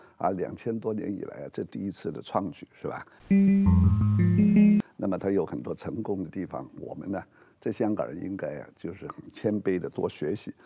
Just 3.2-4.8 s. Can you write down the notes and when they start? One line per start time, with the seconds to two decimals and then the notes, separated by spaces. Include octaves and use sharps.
3.31 G3
3.48 G3
3.66 F2
3.84 G#2
4.01 G#2
4.19 F3
4.38 G#3
4.56 G#3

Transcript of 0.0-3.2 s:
啊，两千多年以来啊，这第一次的创举是吧？